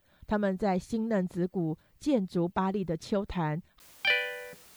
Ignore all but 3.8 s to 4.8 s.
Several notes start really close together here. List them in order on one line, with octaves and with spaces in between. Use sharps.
G5 D5 B4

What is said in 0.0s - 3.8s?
他们在新嫩子谷建筑巴利的秋坛，